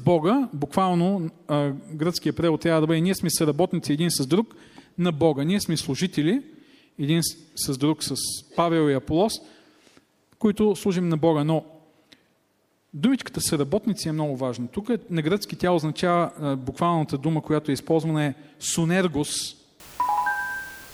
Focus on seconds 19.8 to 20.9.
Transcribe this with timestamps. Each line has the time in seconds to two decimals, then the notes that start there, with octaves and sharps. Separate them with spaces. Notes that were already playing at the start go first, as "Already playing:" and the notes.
20.00 B5
20.09 G#5
20.18 B5
20.26 G6